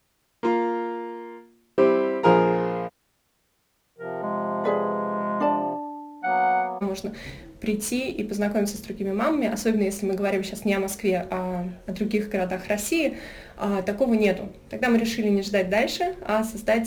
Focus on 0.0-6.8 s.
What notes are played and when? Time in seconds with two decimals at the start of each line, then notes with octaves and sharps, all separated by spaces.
0.43 A#3 F4
1.78 G3 C4 E4 G4
2.23 A#1 F3 F4 G#4 A#4 A#5
3.98 C3 F3 A#4
4.23 G#3
4.64 G#4 B4 D5
5.40 D4 D5 A5
6.23 F#3 A#3 B3 F#5